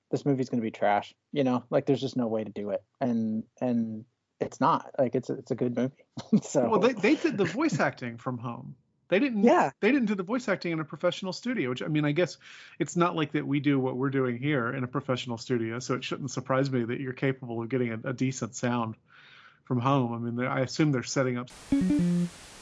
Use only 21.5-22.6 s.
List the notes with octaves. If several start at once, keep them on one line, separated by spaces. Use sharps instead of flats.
C#4
F#3
D4
F3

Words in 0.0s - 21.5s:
this movie's gonna be trash. You know, like there's just no way to do it, and and it's not like it's a, it's a good movie. so well, they they did the voice acting from home. They didn't. Yeah. They didn't do the voice acting in a professional studio. Which I mean, I guess it's not like that we do what we're doing here in a professional studio. So it shouldn't surprise me that you're capable of getting a, a decent sound from home. I mean, I assume they're setting up